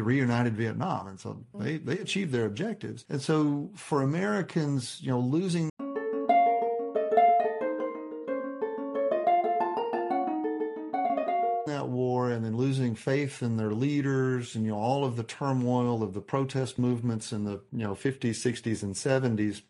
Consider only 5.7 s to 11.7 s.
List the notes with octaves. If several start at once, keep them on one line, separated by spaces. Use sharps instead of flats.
C#4
A4
C#4
C#4 F5
A#4
A#4
C#4
A4 D#5
A4
F5
A4
A4 D#5
D#4 C5
A#4 C5
D#4
A#4
C#4 C5
C#4
A4
C#4
A4 C#5
F4 D#5
F4 F5
A4 F5
F4 A5
A#4 A#5
F4 A5
C#4 F#5
D#4
A4
A4
D#4
C#4 F#5
C#4 F5
D#5
F#4 F5
A#4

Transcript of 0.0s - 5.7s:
reunited Vietnam. And so mm-hmm. they, they achieved their objectives. And so for Americans, you know, losing